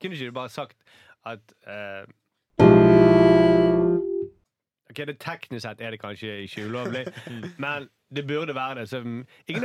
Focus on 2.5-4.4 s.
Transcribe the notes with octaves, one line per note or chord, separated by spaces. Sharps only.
B1 F3 G#3 E4 F4 G4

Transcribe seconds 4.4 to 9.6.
Ok, det Teknisk sett er det kanskje ikke ulovlig, men det burde være det. Så, mm, ingen